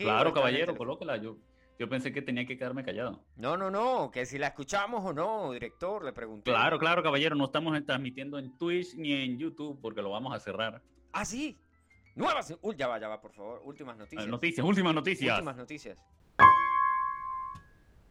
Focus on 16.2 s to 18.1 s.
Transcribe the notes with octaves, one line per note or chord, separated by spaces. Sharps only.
C6 C#6 G#6